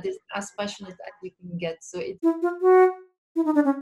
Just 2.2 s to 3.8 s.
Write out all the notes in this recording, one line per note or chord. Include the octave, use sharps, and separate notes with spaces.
E4
F4
F#4
E4
D#4
D4
C#4